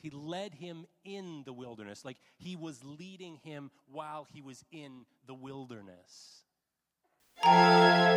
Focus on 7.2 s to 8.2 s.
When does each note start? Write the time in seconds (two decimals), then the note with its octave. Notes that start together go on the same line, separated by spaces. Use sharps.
7.43 F3 A4 E5 F5 G5 A#5 G#6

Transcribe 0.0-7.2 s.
He led him in the wilderness. Like he was leading him while he was in the wilderness.